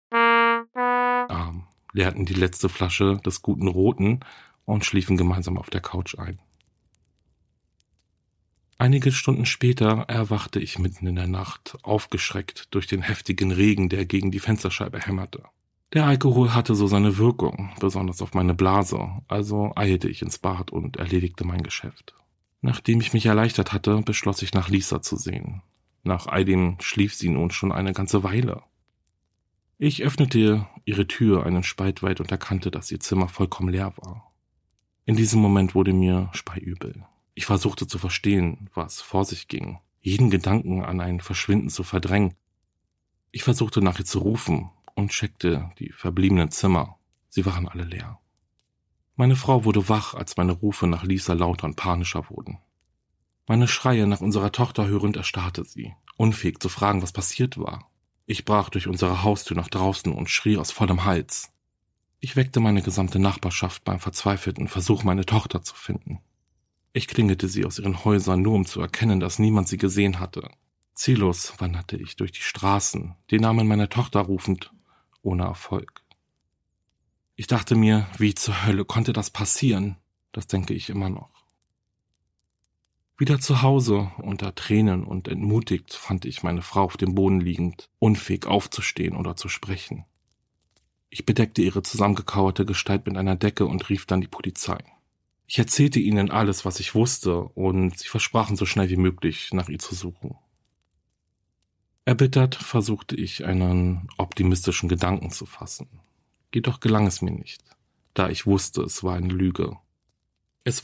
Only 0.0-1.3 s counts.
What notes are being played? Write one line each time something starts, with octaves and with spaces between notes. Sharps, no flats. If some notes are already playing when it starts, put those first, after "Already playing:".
A#3
B3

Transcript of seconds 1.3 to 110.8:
Arm, leerten die letzte Flasche des guten Roten und schliefen gemeinsam auf der Couch ein. Einige Stunden später erwachte ich mitten in der Nacht, aufgeschreckt durch den heftigen Regen, der gegen die Fensterscheibe hämmerte. Der Alkohol hatte so seine Wirkung, besonders auf meine Blase, also eilte ich ins Bad und erledigte mein Geschäft. Nachdem ich mich erleichtert hatte, beschloss ich nach Lisa zu sehen. Nach all dem schlief sie nun schon eine ganze Weile. Ich öffnete ihre Tür einen Spalt weit und erkannte, dass ihr Zimmer vollkommen leer war. In diesem Moment wurde mir speiübel. Ich versuchte zu verstehen, was vor sich ging, jeden Gedanken an ein Verschwinden zu verdrängen. Ich versuchte nach ihr zu rufen, und checkte die verbliebenen Zimmer. Sie waren alle leer. Meine Frau wurde wach, als meine Rufe nach Lisa lauter und panischer wurden. Meine Schreie nach unserer Tochter hörend erstarrte sie, unfähig zu fragen, was passiert war. Ich brach durch unsere Haustür nach draußen und schrie aus vollem Hals. Ich weckte meine gesamte Nachbarschaft beim verzweifelten Versuch, meine Tochter zu finden. Ich klingelte sie aus ihren Häusern, nur um zu erkennen, dass niemand sie gesehen hatte. Ziellos wanderte ich durch die Straßen, den Namen meiner Tochter rufend ohne Erfolg. Ich dachte mir, wie zur Hölle konnte das passieren? Das denke ich immer noch. Wieder zu Hause, unter Tränen und entmutigt, fand ich meine Frau auf dem Boden liegend, unfähig aufzustehen oder zu sprechen. Ich bedeckte ihre zusammengekauerte Gestalt mit einer Decke und rief dann die Polizei. Ich erzählte ihnen alles, was ich wusste, und sie versprachen so schnell wie möglich nach ihr zu suchen. Erbittert versuchte ich einen optimistischen Gedanken zu fassen. Jedoch gelang es mir nicht, da ich wusste, es war eine Lüge. Es